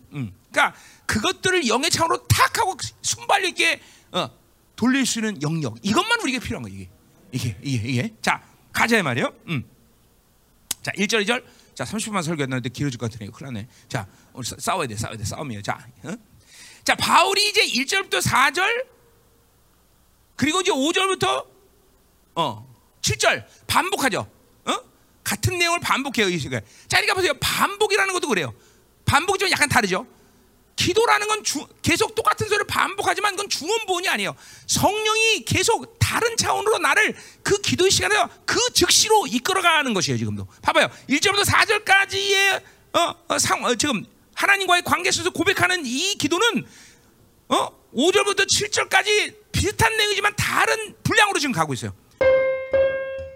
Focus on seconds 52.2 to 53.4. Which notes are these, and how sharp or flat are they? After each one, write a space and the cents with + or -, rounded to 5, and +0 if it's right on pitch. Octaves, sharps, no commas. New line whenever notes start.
C5 +10
C5 +35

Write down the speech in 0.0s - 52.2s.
응. 그러니까 그것들을 영의 차원으로 탁 하고 순발 있게 어, 돌릴 수 있는 영역. 이것만 우리에게 필요한 거예요, 이게. 이게, 이게, 이게. 자, 가자, 말이에요. 음. 자, 1절, 2절. 자, 30분만 설교했는데 길어질 것 같으니까 큰일 나네. 자, 오늘 싸- 싸워야 돼, 싸워야 돼, 싸움이에요. 자, 어? 자, 바울이 이제 1절부터 4절, 그리고 이제 5절부터 어, 7절 반복하죠. 어? 같은 내용을 반복해요. 이 시간. 자, 그러니까 보세요. 반복이라는 것도 그래요. 반복이 좀 약간 다르죠. 기도라는 건 주, 계속 똑같은 소리를 반복하지만 그건 중원본이 아니에요. 성령이 계속 다른 차원으로 나를 그 기도의 시간에 그 즉시로 이끌어가는 것이에요. 지금도 봐봐요. 1절부터 4절까지의 어, 어, 상, 어, 지금 하나님과의 관계 속에서 고백하는 이 기도는 어, 5절부터 7절까지 비슷한 내용이지만 다른 분량으로 지금 가고 있어요.